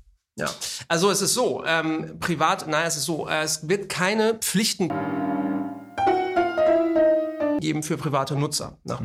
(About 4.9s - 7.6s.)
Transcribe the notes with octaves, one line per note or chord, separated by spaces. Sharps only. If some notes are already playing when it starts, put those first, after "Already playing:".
Already playing: A1 G2 D#3 F5
G5
F#4 F#5
F4 F5
D#5
E4 E5
D#4 D#5
D4 D5